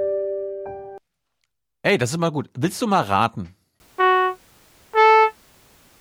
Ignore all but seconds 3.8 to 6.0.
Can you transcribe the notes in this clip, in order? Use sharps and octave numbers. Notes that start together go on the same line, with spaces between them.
F#4
A4